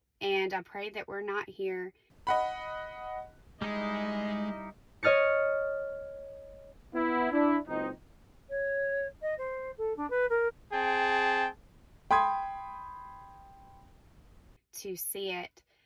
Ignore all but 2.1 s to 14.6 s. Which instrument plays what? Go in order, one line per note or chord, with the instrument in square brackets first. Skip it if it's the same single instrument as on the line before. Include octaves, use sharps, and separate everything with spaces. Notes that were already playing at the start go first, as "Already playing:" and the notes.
[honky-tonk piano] D#5 F#5 B5
[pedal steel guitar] G3 D#4 E4 [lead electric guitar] G#3 [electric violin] D#5
[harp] C#5 D#5 F6 A6 C#7
[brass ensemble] B3 E4
D4 E4
F#1 C#2 C4 D#4
[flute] C#5
D#5
C5
A4
D4
B4
A#4
[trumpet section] C4 G#4 G5 A5
[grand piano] G5 B5 C6 D#6 G#6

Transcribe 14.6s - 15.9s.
to see it.